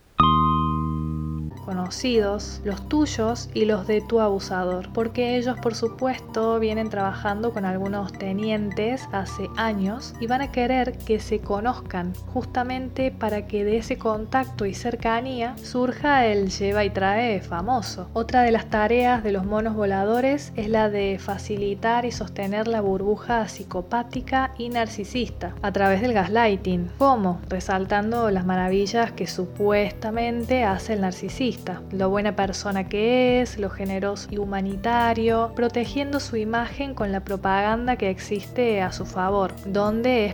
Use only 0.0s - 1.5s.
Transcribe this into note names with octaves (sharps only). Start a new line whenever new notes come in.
D#2 C6 D#6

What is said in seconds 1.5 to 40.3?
conocidos, los tuyos y los de tu abusador, porque ellos por supuesto vienen trabajando con algunos tenientes hace años y van a querer que se conozcan justamente para que de ese contacto y cercanía surja el lleva y trae famoso. Otra de las tareas de los monos voladores es la de facilitar y sostener la burbuja psicopática y narcisista a través del gaslighting. ¿Cómo? Resaltando las maravillas que supuestamente hace el narcisista lo buena persona que es, lo generoso y humanitario, protegiendo su imagen con la propaganda que existe a su favor, donde es